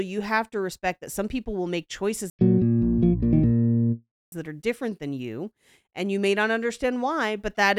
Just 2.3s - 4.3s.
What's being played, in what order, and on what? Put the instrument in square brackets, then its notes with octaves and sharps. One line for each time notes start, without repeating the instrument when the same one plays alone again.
[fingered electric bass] A#2 F#3
A#2
A#1
A#1 F3
A#2
D#3
A#2